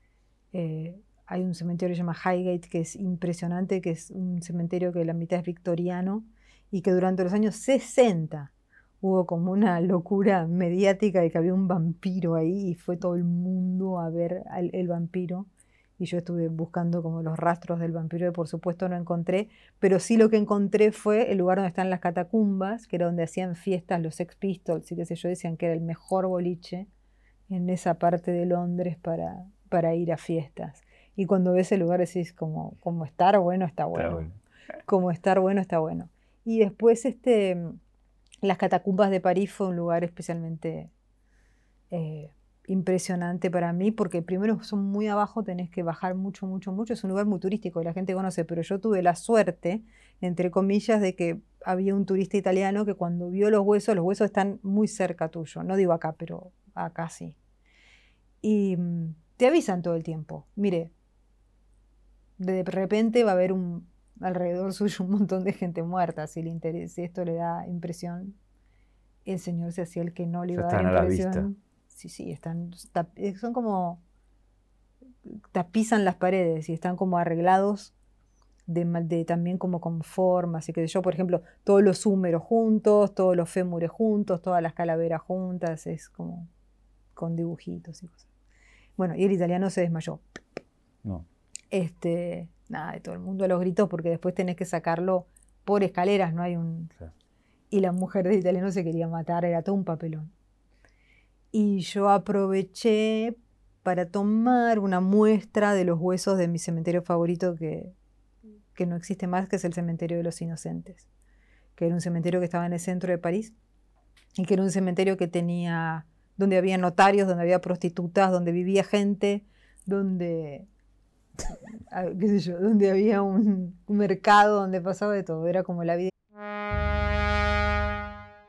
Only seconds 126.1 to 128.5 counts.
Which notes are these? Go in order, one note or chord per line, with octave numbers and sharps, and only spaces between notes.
G#3
G1 D2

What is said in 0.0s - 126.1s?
eh, hay un cementerio que se llama Highgate, que es impresionante, que es un cementerio que la mitad es victoriano y que durante los años 60 hubo como una locura mediática de que había un vampiro ahí y fue todo el mundo a ver el vampiro y yo estuve buscando como los rastros del vampiro y por supuesto no encontré, pero sí lo que encontré fue el lugar donde están las catacumbas, que era donde hacían fiestas los Sex Pistols y qué sé yo, decían que era el mejor boliche en esa parte de Londres para, para ir a fiestas. Y cuando ves el lugar decís como, como estar bueno, está bueno. Como estar bueno, está bueno. Y después este, las catacumbas de París fue un lugar especialmente... Eh, impresionante para mí porque primero son muy abajo, tenés que bajar mucho, mucho, mucho. Es un lugar muy turístico y la gente conoce, pero yo tuve la suerte, entre comillas, de que había un turista italiano que cuando vio los huesos, los huesos están muy cerca tuyo. No digo acá, pero acá sí. Y mm, te avisan todo el tiempo. Mire, de repente va a haber un, alrededor suyo un montón de gente muerta. Si, le interesa, si esto le da impresión, el Señor se hacía el que no le iba a dar impresión sí, sí, están, eh, son como, tapizan las paredes y están como arreglados de, también como con formas y que yo, por ejemplo, todos los húmeros juntos, todos los fémures juntos, todas las calaveras juntas, es como con dibujitos y cosas. Bueno, y el italiano se desmayó. No. Este, nada, de todo el mundo los gritó porque después tenés que sacarlo por escaleras, no hay un... Y la mujer del italiano se quería matar, era todo un papelón. Y yo aproveché para tomar una muestra de los huesos de mi cementerio favorito que, que no existe más, que es el cementerio de los inocentes, que era un cementerio que estaba en el centro de París y que era un cementerio que tenía, donde había notarios, donde había prostitutas, donde vivía gente, donde, qué sé yo, donde había un, mercado, donde pasaba de todo, era como la vida